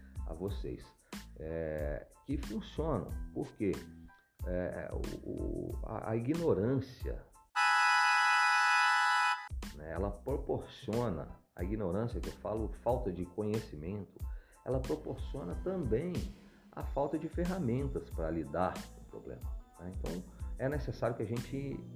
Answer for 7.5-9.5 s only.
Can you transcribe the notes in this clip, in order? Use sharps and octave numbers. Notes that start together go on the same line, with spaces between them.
G#5 A5 B5 D#6 E6 F#6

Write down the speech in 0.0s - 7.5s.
a vocês, é, que funcionam, porque é, o, a, a, ignorância